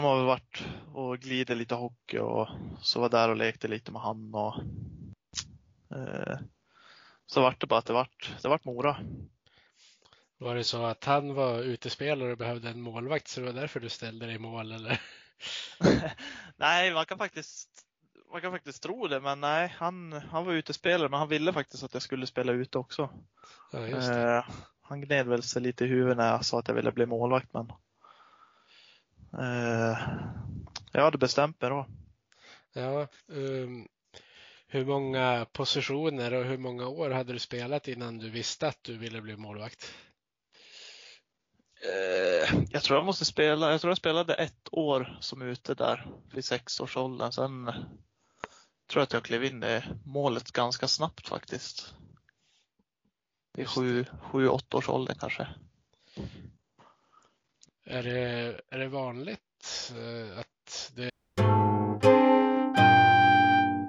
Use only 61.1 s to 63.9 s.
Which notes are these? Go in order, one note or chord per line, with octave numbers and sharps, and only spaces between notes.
G#2 B2 A3
C4 D4 G#4 C5
G2 A#2 D#5 G5